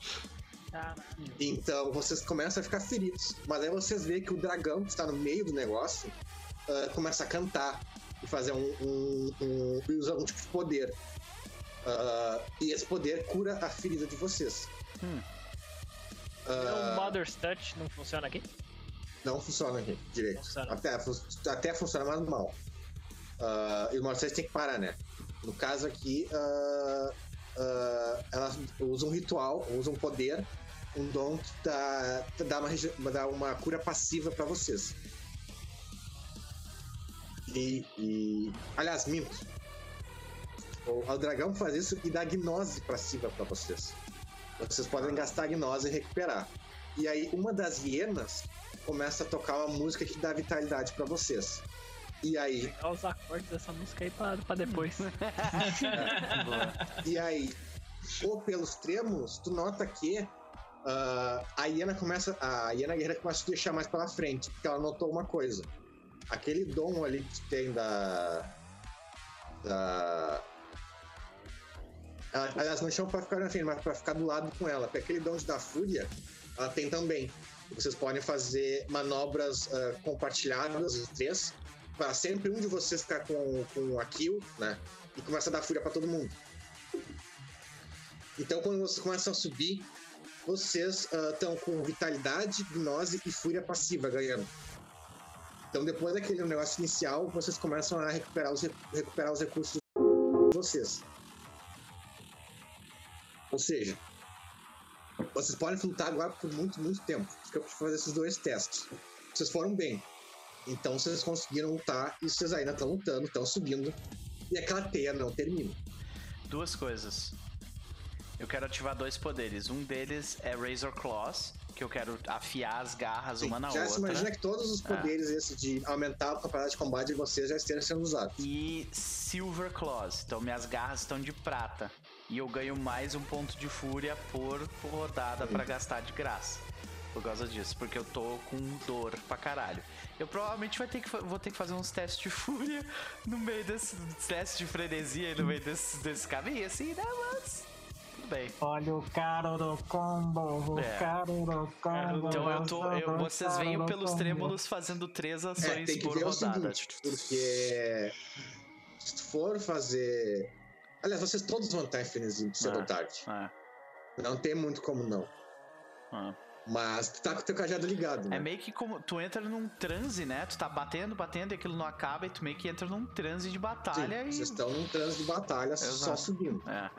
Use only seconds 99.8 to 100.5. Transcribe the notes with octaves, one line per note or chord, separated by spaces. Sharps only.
C4 F4 G#4
C4 F4 G#4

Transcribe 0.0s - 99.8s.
Então vocês começam a ficar feridos. Mas aí vocês veem que o dragão que está no meio do negócio ah, começa a cantar e fazer um, um, um, e usar um tipo de poder. Ah, e esse poder cura a ferida de vocês. Hum. O Mother's Touch não funciona aqui? não funciona aqui direito. Funciona. Até, até funciona, mas mal. Ah, e o Marcelo tem que parar, né? No caso aqui, ah, ela usa um ritual, usa um poder, um dom que dá, dá, uma, dá uma cura passiva pra vocês. E, e- Aliás, minto. O, o dragão faz isso e dá gnose passiva pra vocês. Vocês podem gastar gnose e recuperar. E aí, uma das hienas começa a tocar uma música que dá vitalidade pra vocês. E aí, Pegar os acordes dessa música aí pra, pra depois. e aí, ou pelos trêmulos, tu nota que ah, a hiena começa. A hiena guerreira começa a deixar mais pela frente, porque ela notou uma coisa. Aquele dom ali que tem da. Da. Ela- Aliás, não chama pra ficar na frente, mas pra ficar do lado com ela. Porque aquele dom de da fúria, ela tem também. Vocês podem fazer manobras ah, compartilhadas, os três, para sempre um de vocês ficar com, com a kill, né? E começa a dar fúria pra todo mundo. Então, quando vocês começam a subir, vocês estão com vitalidade, gnose e fúria passiva ganhando. Então, depois daquele negócio inicial, vocês começam a recuperar os, re- recuperar os recursos de